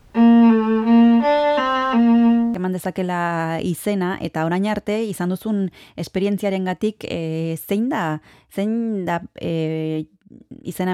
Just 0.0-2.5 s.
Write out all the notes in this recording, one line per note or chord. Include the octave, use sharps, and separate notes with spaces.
A#3
A3
A#3
D4
C4
A#3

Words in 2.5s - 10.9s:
eman dezakela izena, eta orain arte izan duzun esperientziaren gatik, zein da, zein da e, izena